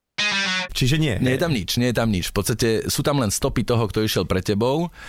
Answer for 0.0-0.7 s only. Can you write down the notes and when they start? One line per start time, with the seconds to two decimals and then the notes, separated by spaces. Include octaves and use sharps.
0.19 G#3
0.32 G3
0.45 F#3